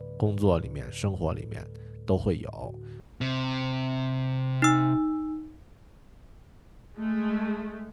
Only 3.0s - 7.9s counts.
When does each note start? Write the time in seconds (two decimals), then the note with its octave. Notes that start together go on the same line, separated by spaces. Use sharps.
3.21 C3
4.62 D#4 E6
6.97 G#3 A3